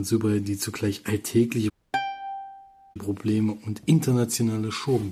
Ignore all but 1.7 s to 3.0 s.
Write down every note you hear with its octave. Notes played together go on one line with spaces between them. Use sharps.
G5